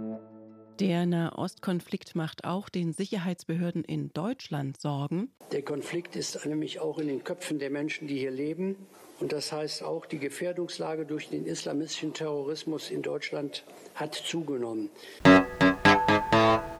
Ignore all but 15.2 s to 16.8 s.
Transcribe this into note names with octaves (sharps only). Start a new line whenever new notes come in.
F#2
F#2
G2
G#2
A2